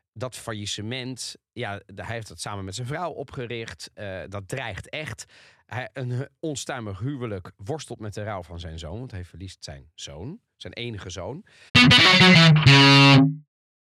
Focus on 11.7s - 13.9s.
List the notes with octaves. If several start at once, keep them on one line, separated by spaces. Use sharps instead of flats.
B3
B3
E3
F#3
F#3
E3
C#3